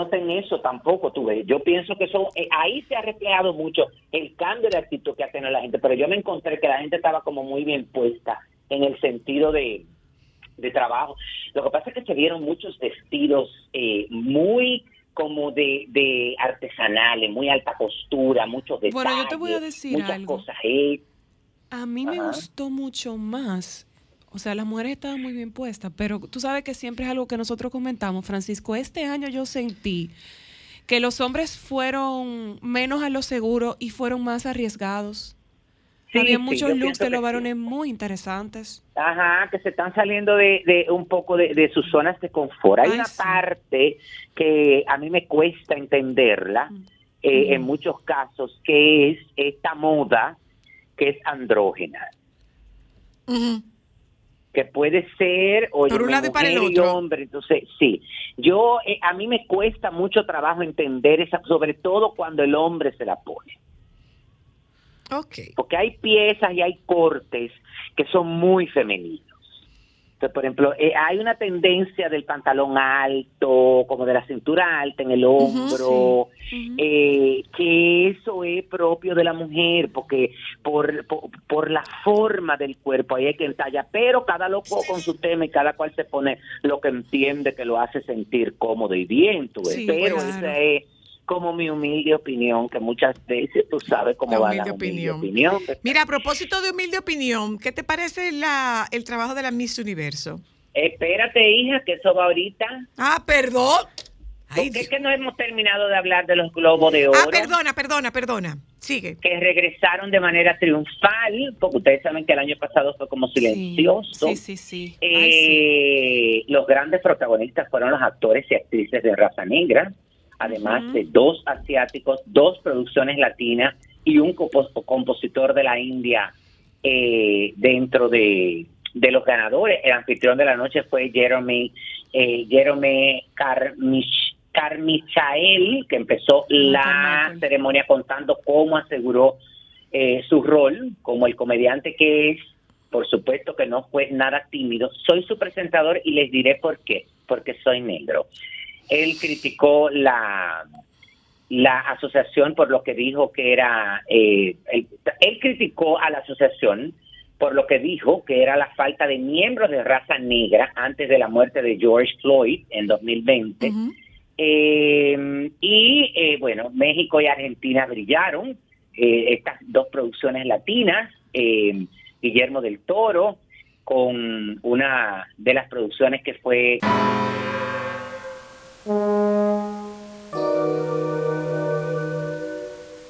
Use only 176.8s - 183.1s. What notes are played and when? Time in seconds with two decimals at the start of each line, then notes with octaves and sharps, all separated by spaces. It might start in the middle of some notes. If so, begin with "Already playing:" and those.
176.83 G2 B2 G#3 B3 C5 D5 E5 B5
178.87 G#3
180.33 D#3 D#4 F#4 A#4 B4 D5 D6